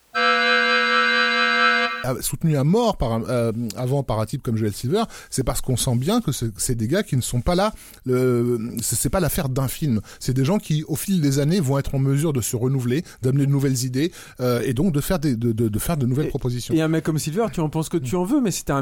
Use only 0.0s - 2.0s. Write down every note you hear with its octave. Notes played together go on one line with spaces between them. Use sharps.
A#3 B4 E6 G6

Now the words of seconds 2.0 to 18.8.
à- soutenus à mort par un, euh, avant par un type comme Joel Silver, c'est parce qu'on sent bien que c'est c'est des gars qui ne sont pas là, euh, c'est pas l'affaire d'un film. C'est des gens qui, au fil des années, vont être en mesure de se renouveler, d'amener de nouvelles idées, euh, et donc de faire des, de, de, de faire de nouvelles Et- propositions. Et un mec comme Silver, tu en penses que tu en veux, mais c'était un